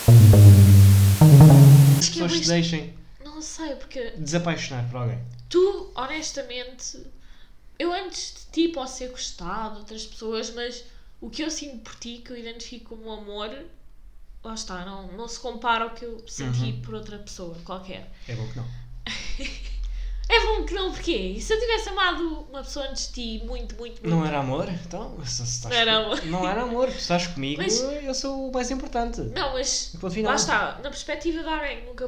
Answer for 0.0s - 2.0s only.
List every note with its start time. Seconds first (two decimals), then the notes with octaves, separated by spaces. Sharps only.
0.08 A#2
0.20 G#2
0.33 G#2
0.45 G2
1.21 D#3
1.32 C#3
1.41 D#3
1.50 C#3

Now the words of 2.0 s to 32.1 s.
as acho que é pessoas se deixem não sei, porque desapaixonar por alguém? Tu, honestamente, eu antes de ti posso ser gostado de outras pessoas, mas o que eu sinto por ti, que eu identifico como amor, lá está, não, não se compara ao que eu senti Uhum. por outra pessoa qualquer. É bom que não. É bom que não, porquê? E se eu tivesse amado uma pessoa antes de ti muito, muito, muito. Não era amor? Então, se, estás Não era amor. Não era amor. Tu estás comigo, Mas- eu sou o mais importante. Não, mas lá está, na perspectiva de alguém que nunca